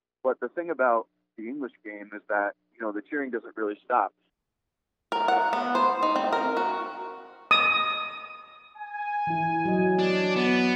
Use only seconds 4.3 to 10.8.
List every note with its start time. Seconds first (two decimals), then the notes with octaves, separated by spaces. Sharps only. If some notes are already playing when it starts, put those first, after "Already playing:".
5.12 A#4
5.28 F#5
5.53 B3
5.75 C5
6.03 D#4
6.16 C4
6.33 A#4
6.57 F#4
7.51 D#6
8.77 G#5
9.27 E3 E4
9.65 F#3 D#5
9.99 D4
10.36 B3